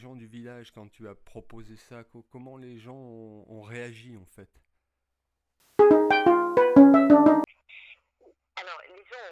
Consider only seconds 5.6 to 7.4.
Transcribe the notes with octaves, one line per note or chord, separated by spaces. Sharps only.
G#4
D#4
G5
F4
B4
C#4
E5
D4
D#4